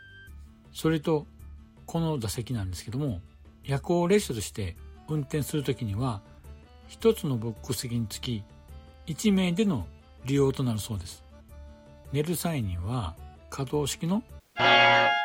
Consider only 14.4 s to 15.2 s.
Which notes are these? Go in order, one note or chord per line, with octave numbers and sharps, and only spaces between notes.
A#2 C#4 F5 G#5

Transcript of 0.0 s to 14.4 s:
それと、この座席なんですけども、夜行列車として運転するときには、一つのボックス席につき、1名での 利用となるそうです。寝る際には可動式の